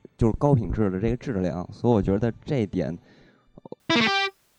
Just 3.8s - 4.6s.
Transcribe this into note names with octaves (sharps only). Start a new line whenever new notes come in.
E4
A#3
A3
G4